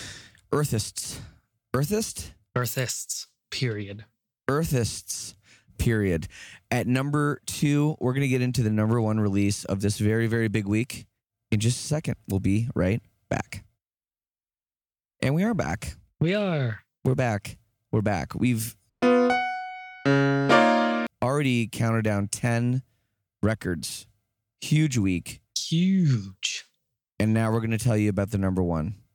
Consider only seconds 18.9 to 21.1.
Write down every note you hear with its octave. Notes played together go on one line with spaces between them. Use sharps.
B3 F4
F#5
C#3
A#3 D#4 F4 A#4 C#5 D5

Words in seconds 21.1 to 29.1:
already counted down 10 records. Huge week. huge. And now we're going to tell you about the number one.